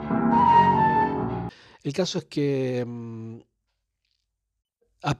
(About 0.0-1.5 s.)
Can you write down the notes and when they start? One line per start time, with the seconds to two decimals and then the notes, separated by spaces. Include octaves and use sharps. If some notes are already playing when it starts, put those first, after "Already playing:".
Already playing: D2
0.10 C3 E3 G3 A#3
0.31 F#1 A#5
0.39 B5
0.45 A#5
0.53 F#2 C#3 F#3
0.74 D#2 A5
0.95 C#3 F#3
1.17 A#1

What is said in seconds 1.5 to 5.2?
El caso es que, em, a